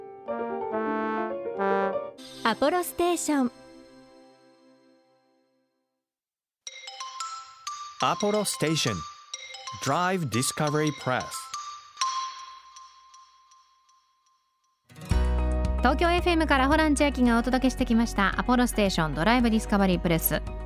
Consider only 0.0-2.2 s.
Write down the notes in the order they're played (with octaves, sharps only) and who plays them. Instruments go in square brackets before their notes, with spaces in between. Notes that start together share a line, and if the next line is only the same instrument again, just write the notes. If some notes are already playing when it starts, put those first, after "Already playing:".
Already playing: [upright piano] G4 A4
[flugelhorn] A#3 [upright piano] D5
[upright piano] A#4
G4
A4
[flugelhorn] A3 [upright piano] E4
[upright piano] D4
E4
F4
C#5
A#4
G4
[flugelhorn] G3 [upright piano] A4
[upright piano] A#4
C#5
D5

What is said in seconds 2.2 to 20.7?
アポロステーション Apollo Station Drive Discovery Press 東京 FM からホラン千秋がお届けしてきました。アポロステーションドライブディスカバリープレス